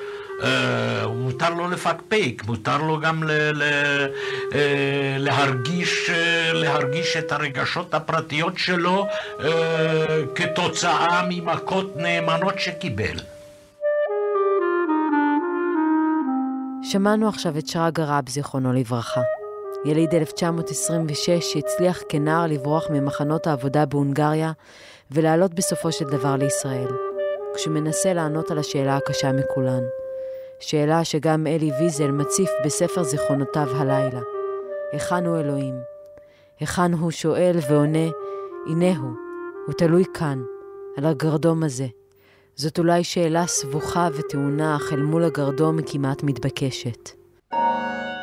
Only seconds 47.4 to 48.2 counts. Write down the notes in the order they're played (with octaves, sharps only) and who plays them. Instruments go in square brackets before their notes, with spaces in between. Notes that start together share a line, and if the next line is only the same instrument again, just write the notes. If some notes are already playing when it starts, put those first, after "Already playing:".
[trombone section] D#2 G#2 [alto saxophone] C#5 [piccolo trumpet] F#5 [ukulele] A#5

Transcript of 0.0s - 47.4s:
אה, מותר לו לפקפק, מותר לו גם ל, ל, אה, להרגיש, אה, להרגיש את הרגשות הפרטיות שלו כתוצאה ממכות נאמנות שקיבל. שמענו עכשיו את שרגא רב, זיכרונו לברכה. יליד 1926 שהצליח כנער לברוח ממחנות העבודה בהונגריה ולעלות בסופו של דבר לישראל, כשמנסה לענות על השאלה הקשה מכולן. שאלה שגם אלי ויזל מציף בספר זיכרונותיו הלילה. היכן הוא אלוהים? היכן הוא שואל ועונה, הנה הוא, הוא תלוי כאן, על הגרדום הזה. זאת אולי שאלה סבוכה וטעונה, אך אל מול הגרדום היא כמעט מתבקשת.